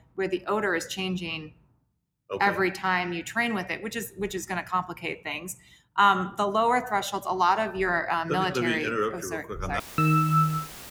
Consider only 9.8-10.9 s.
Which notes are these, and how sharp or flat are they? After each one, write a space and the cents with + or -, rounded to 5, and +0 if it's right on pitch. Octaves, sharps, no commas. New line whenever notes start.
D#3 +0 E6 +0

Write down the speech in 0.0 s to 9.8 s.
where the odor is changing Okay. every time you train with it, which is which is going to complicate things. Um, the lower thresholds, a lot of your uh, Let me- military. Let me interrupt oh, you sorry, real quick on sorry.